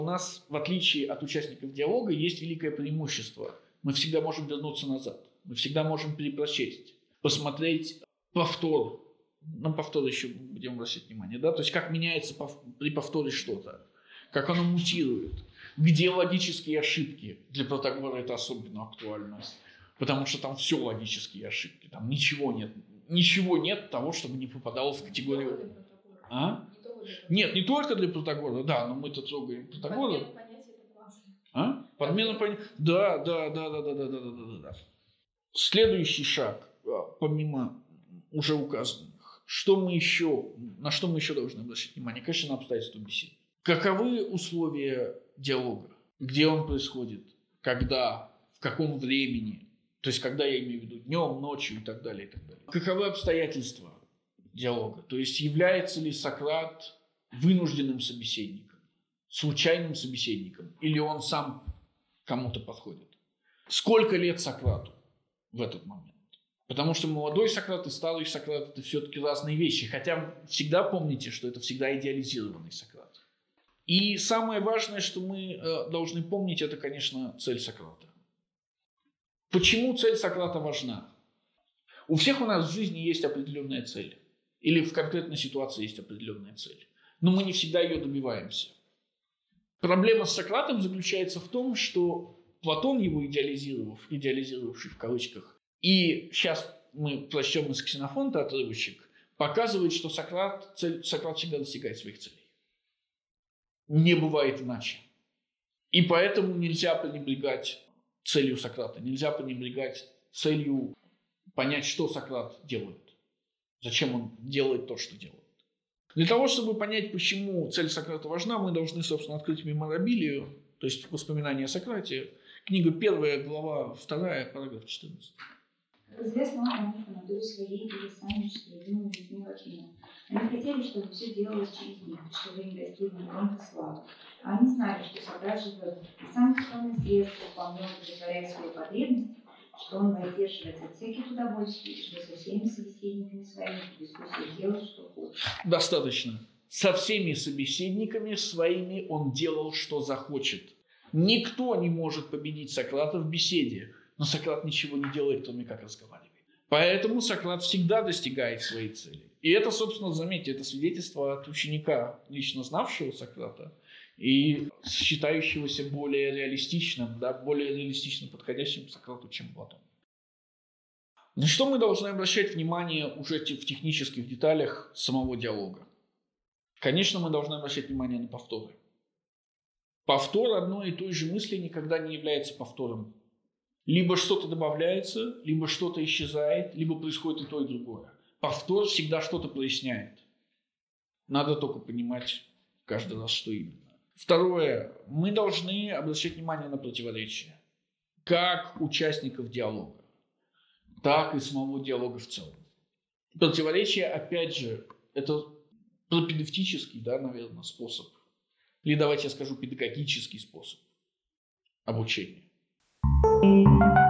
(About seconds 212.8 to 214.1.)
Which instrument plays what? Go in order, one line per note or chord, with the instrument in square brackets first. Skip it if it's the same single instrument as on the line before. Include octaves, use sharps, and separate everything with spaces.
[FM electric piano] C#2
A4
G3
C#2
F5
F#5